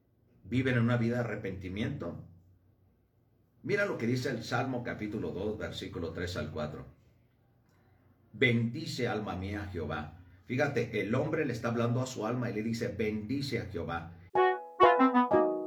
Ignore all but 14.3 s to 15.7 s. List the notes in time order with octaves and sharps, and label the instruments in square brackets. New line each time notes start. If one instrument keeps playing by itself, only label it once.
[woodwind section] F#4 [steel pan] B4 E5 G#5
[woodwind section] F#4
[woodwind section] F4 [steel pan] B4 E5 G#5
[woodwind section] C4
B3
[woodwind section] A#3 [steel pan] D#4 F#4 A#4 D#5 G#5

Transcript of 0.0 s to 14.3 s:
Viven en una vida de arrepentimiento. Mira lo que dice el Salmo capítulo 2, versículo 3 al 4. Bendice alma mía Jehová. Fíjate, el hombre le está hablando a su alma y le dice, bendice a Jehová